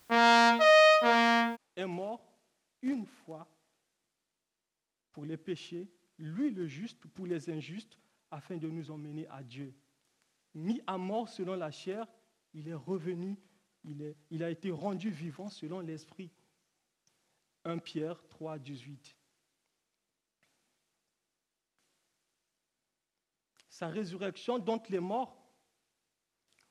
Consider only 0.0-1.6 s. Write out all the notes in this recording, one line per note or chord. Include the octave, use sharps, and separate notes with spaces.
A#3
D#5
A#3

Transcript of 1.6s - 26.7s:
est mort une fois pour les péchés, lui le juste pour les injustes, afin de nous emmener à Dieu. Mis à mort selon la chair, il est revenu, il, il a été rendu vivant selon l'Esprit. 1 Pierre 3, 18. Sa résurrection dont les morts